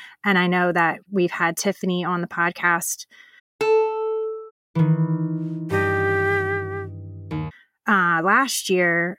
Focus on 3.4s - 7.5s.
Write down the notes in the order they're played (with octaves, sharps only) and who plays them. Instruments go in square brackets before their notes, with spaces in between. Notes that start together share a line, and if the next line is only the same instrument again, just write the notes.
[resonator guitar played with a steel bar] A4
[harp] D#3 E3
[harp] G2 D#5 A#6 [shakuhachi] G4
[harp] D#2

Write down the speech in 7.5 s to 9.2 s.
uh, last year.